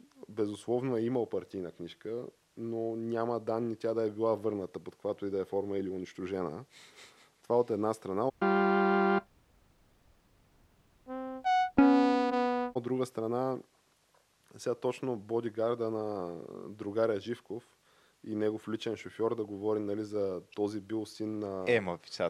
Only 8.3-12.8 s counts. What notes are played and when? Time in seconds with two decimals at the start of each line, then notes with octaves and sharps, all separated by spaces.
8.42 G3 F4
11.08 C4
11.45 F#5
11.78 B3 C#4
12.31 B3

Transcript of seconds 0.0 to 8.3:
безусловно е имал партийна книжка, но няма данни тя да е била върната под каквато и да е форма или унищожена. Това от една страна.